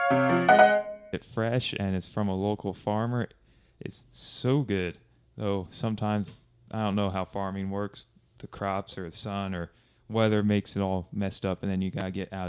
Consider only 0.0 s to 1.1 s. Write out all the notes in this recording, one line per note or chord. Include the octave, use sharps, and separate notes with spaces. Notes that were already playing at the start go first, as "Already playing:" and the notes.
Already playing: C#5 F5
C3
F3
G#3 D#5 F#5
D#5 F#5